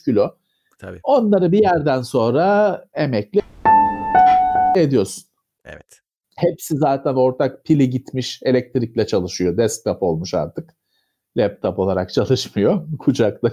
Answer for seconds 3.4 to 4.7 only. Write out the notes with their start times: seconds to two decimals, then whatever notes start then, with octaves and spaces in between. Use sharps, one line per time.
3.65 A5
4.15 F#5
4.55 F#5